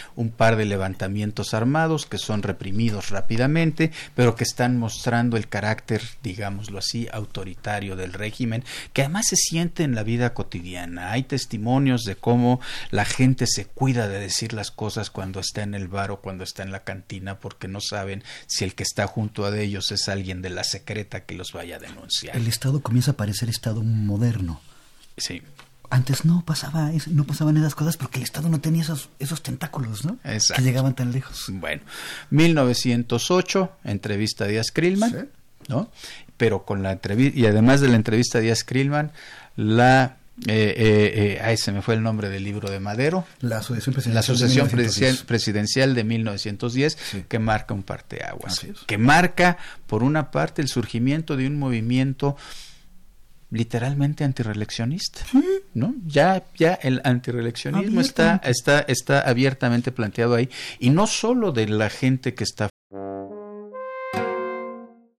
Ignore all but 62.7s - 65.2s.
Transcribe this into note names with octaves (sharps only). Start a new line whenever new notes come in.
G2
G#3
C5
A#3 F#4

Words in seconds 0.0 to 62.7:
un par de levantamientos armados que son reprimidos rápidamente, pero que están mostrando el carácter, digámoslo así, autoritario del régimen, que además se siente en la vida cotidiana. Hay testimonios de cómo la gente se cuida de decir las cosas cuando está en el bar o cuando está en la cantina porque no sabe saben si el que está junto a ellos es alguien de la secreta que los vaya a denunciar. El Estado comienza a parecer Estado moderno. Sí. Antes no pasaba no pasaban esas cosas porque el Estado no tenía esos, esos tentáculos, ¿no? Exacto. Que llegaban tan lejos. Bueno, 1908, entrevista a Díaz Krillman, ¿no? Pero con la entrevista, y además de la entrevista a Díaz Krillman, la eh, eh, eh, se me fue el nombre del libro de Madero. La Asociación Presidencial, la Asociación Presidencial, Presidencial, de 1910, sí. que marca un parteaguas. Que marca, por una parte, el surgimiento de un movimiento literalmente antireeleccionista, ¿no? Ya, ya el antireeleccionismo está, está, está abiertamente planteado ahí, y no solo de la gente que está